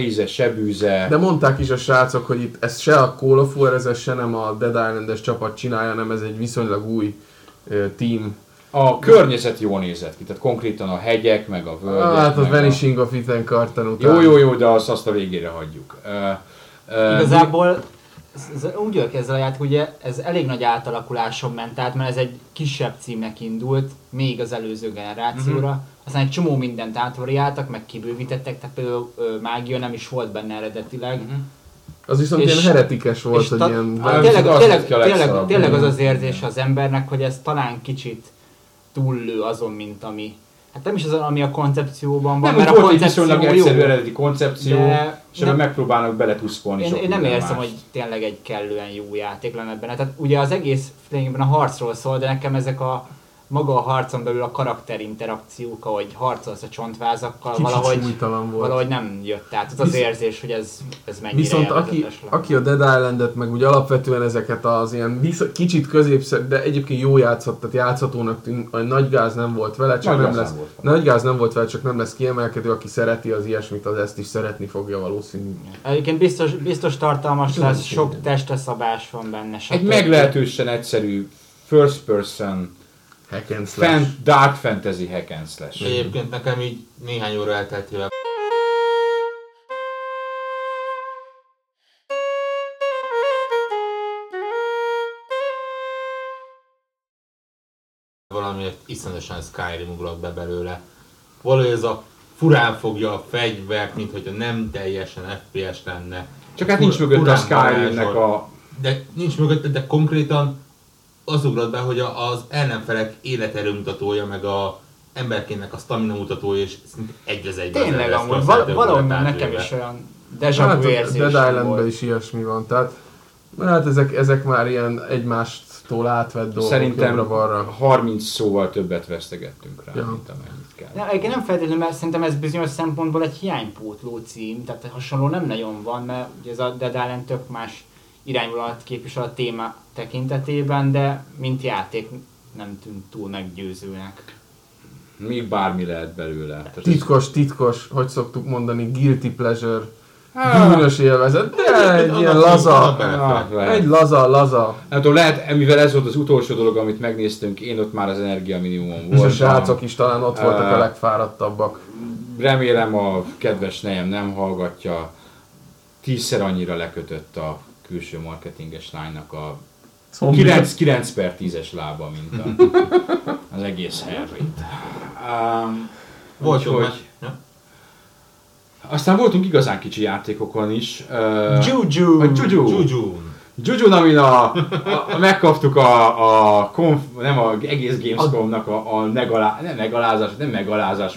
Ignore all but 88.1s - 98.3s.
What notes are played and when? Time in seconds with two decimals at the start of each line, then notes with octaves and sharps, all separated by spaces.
88.11 C5
88.24 A#4
88.37 G#4
88.50 A#4
89.70 C5
92.10 C#5
92.81 C#5
92.91 C5
93.03 C5
93.11 A#4
93.23 C#5
93.31 C5
93.51 A#4
93.71 G#4
94.33 F#4
94.42 G#4
94.52 A#4
95.31 C5
95.41 C#5
95.50 C5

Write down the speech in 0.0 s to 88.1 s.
íze, se bűze. De mondták is a srácok, hogy itt ezt se a Call of Forest, se nem a Dead Island-es csapat csinálja, hanem ez egy viszonylag új team. A környezet jól nézett ki, tehát konkrétan a hegyek, meg a völgyek. Hát a Vanishing of Ethan Carton után. Jó, jó, jó, de azt, azt a végére hagyjuk. Uh, uh, Igazából ez, ez úgy jött ezzel a játék, ugye ez elég nagy átalakuláson ment át, mert ez egy kisebb címnek indult, még az előző generációra. Mhm. Aztán egy csomó mindent átvariáltak, meg kibővítettek, tehát például ö, mágia nem is volt benne eredetileg. Mhm. Az viszont És- ilyen heretikes volt, hogy ta- ilyen... Ah, tényleg, tényleg, a tényleg, tényleg az az érzés az embernek, hogy ez talán kicsit túllő azon, mint ami... Hát nem is az, ami a koncepcióban van, nem, mert a volt egy koncepció viszonylag egyszerű eredeti koncepció, de és nem- megpróbálnak beletuszkolni én, én nem érzem, hogy tényleg egy kellően jó játék lenne benne. Tehát ugye az egész lényegében a harcról szól, de nekem ezek a maga a harcon belül a karakter interakciók, ahogy harcolsz a csontvázakkal, Kicsit valahogy, volt. valahogy nem jött át. Az az Visz- érzés, hogy ez, ez mennyire Viszont aki, lenne. aki a Dead Island-et, meg úgy alapvetően ezeket az ilyen visz- kicsit középszer, de egyébként jó játszott, tehát játszhatónak tűnt, a nagy gáz nem volt vele, csak Nagy nem lesz, nem volt vele. nagy gáz nem volt vele, csak nem lesz kiemelkedő, aki szereti az ilyesmit, az ezt is szeretni fogja valószínű. Egyébként biztos, biztos tartalmas Tudom, lesz, sok testeszabás van benne. Egy meglehetősen egyszerű first person Hack and slash. fan, dark fantasy hack and slash. Egyébként nekem így néhány óra elteltével